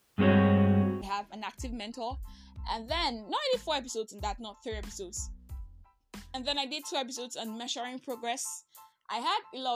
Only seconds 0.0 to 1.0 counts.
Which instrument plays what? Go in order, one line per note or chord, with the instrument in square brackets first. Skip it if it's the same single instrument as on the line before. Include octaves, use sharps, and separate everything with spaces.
[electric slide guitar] G2 G#3 C4 F#4 C#5